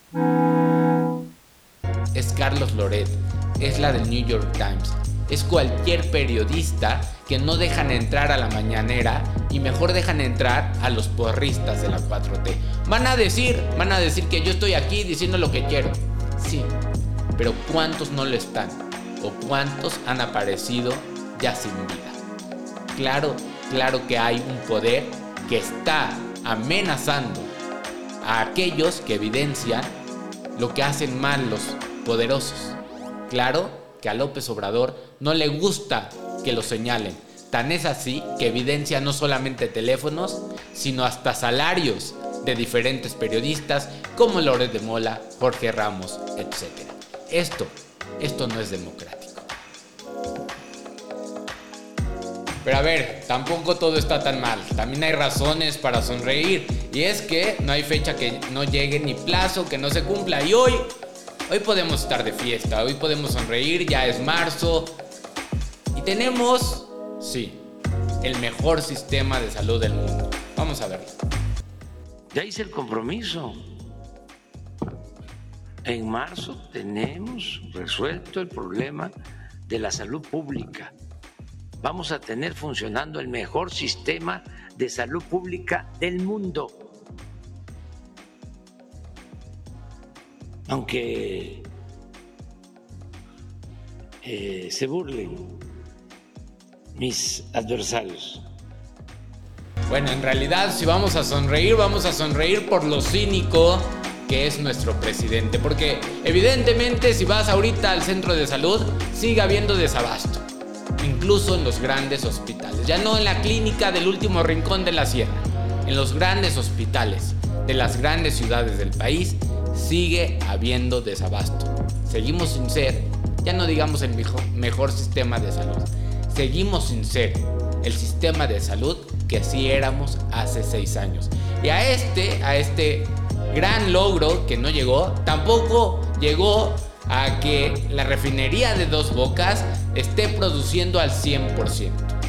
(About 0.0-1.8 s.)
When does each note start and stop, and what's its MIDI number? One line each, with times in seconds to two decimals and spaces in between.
0.14 1.29 52
0.14 1.29 59
0.14 1.29 61
0.14 1.29 63